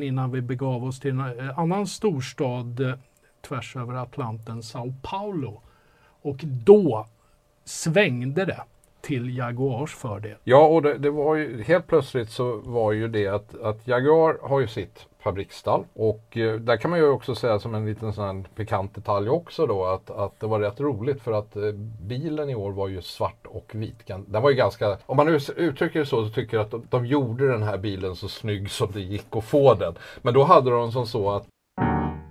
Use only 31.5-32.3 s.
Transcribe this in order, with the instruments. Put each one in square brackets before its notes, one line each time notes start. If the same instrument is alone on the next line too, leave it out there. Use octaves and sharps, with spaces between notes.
[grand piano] D#2 D3 F#3